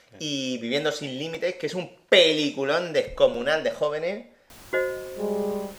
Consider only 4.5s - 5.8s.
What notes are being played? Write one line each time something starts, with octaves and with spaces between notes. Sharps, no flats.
F#4 C5 D#5
G3 G#3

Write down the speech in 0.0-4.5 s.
y Viviendo sin Límites, que es un peliculón descomunal de jóvenes,